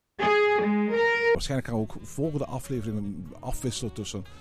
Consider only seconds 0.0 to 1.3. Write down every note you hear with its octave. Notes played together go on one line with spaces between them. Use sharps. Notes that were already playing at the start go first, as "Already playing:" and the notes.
G#4
G#3
A#4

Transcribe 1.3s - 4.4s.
Waarschijnlijk gaan we ook volgende afleveringen afwisselen tussen